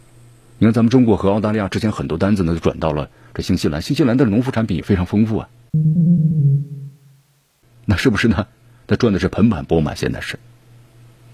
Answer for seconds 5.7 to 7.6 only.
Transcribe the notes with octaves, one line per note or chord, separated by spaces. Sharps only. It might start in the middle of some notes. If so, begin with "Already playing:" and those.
D#3
D#3
F3
D#3
F3
D#3
D#3
C#3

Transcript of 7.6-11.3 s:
那是不是呢？他赚的是盆满钵满，现在是。